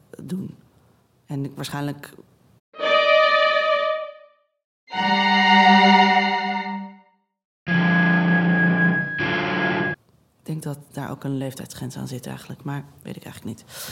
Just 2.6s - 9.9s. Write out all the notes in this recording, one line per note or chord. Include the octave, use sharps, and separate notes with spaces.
D5 D#5
G3 F#5 A#5 C7
D3 F3 G#6
D3 F#3 F4